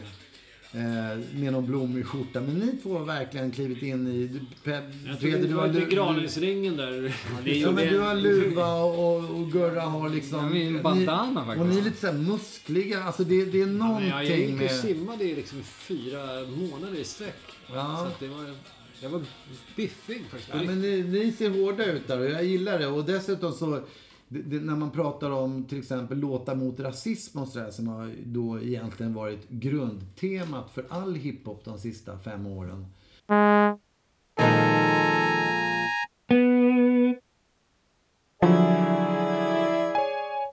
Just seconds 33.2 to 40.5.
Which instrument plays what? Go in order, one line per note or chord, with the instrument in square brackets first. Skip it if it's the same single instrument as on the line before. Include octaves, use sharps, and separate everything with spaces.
[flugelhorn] G#3
[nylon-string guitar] A#2 F3 G#3 [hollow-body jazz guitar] D#3 D#4 [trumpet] A4 [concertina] G#5 A#5
[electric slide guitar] B3
[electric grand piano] D3 F#3 [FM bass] F3 [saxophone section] E4 [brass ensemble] G#4 D5
[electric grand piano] C#5 G#5